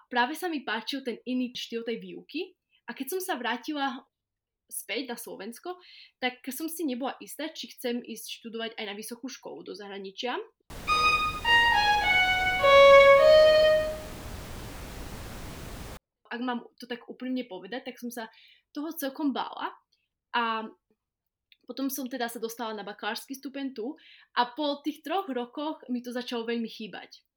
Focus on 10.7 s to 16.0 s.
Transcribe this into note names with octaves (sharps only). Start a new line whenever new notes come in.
D#6
A#5
G#5
F#5
C#5
D#5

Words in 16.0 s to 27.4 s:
ak mám to tak úprimne povedať, tak som sa toho celkom bála. A potom som teda sa dostala na bakalársky stupeň tu a po tých troch rokoch mi to začalo veľmi chýbať.